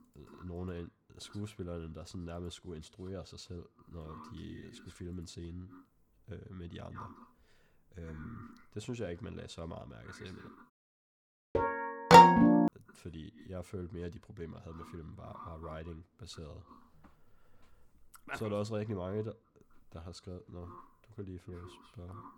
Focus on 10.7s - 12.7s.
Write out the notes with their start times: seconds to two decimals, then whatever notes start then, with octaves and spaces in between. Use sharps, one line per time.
11.55 A#4 C#5
12.11 F3 B3 C4 A#4 C#5
12.36 A#3 D4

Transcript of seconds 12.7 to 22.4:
fordi jeg følte mere, at de problemer, jeg havde med filmen, var, var writing-baseret. Så er der også rigtig mange, der, der har skrevet... Nå, du kan lige få lov spørge.